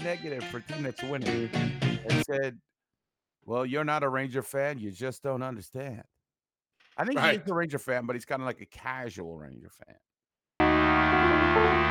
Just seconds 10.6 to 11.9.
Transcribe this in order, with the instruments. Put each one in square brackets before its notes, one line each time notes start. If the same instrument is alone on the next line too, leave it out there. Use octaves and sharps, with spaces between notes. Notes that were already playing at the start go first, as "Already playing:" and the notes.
Already playing: [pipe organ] D#2 D#3 A3 [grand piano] D#4 F#4
[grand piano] F#4
F4
D#4
F4
A4
F#4
F4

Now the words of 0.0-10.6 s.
negative for team that's winning." And said, "Well, you're not a Ranger fan. You just don't understand." I think Right. he's a Ranger fan, but he's kind of like a casual Ranger fan.